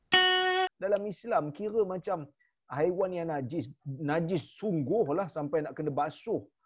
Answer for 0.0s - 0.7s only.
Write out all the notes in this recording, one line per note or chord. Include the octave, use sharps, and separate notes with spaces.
F#4